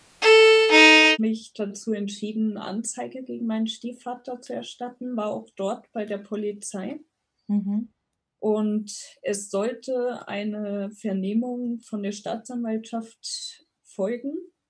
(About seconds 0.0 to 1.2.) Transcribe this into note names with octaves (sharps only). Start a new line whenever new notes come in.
A4
D#4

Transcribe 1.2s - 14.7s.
mich dazu entschieden, Anzeige gegen meinen Stiefvater zu erstatten, war auch dort bei der Polizei. Mhm. Und es sollte eine Vernehmung von der Staatsanwaltschaft folgen.